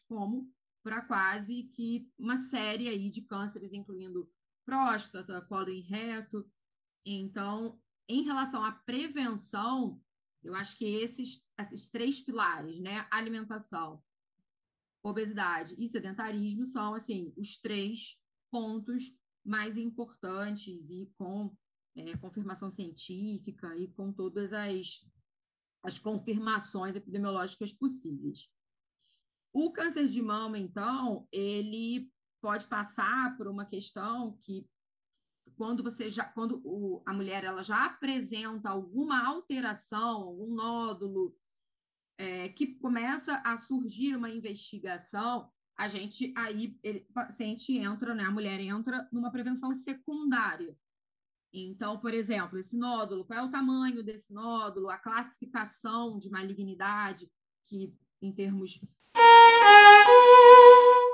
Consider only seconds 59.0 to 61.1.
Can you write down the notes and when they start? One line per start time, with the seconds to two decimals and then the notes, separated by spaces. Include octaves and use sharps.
59.17 A#4
59.65 G#4
60.10 B4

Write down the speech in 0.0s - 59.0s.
como para quase que uma série aí de cânceres, incluindo próstata, colo e reto. Então, em relação à prevenção, eu acho que esses, esses três pilares, né? Alimentação, obesidade e sedentarismo são, assim, os três pontos mais importantes e com é, confirmação científica e com todas as, as confirmações epidemiológicas possíveis. O câncer de mama, então, ele pode passar por uma questão que quando você já quando o, a mulher ela já apresenta alguma alteração, algum nódulo é, que começa a surgir uma investigação, a gente aí ele, paciente entra, né, a mulher entra numa prevenção secundária. Então, por exemplo, esse nódulo, qual é o tamanho desse nódulo, a classificação de malignidade, que em termos